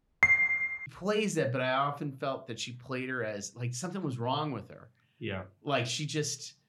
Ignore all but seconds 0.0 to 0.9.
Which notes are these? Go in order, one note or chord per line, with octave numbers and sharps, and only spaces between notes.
C7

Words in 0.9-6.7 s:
plays it, but I often felt that she played her as like something was wrong with her. Yeah. Like she just